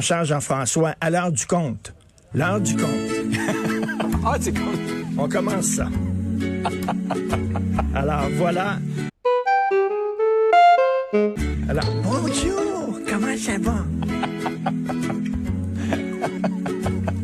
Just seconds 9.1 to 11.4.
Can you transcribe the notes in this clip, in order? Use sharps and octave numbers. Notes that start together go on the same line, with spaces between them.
B4
G5
G4
G#4
A4
F5
C5
G#3